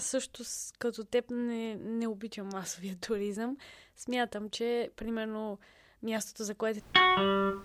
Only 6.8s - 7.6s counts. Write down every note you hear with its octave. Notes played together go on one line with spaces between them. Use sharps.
F#4
G3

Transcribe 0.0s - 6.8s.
също като теб не, не обичам масовия туризъм. Смятам, че, примерно, мястото, за което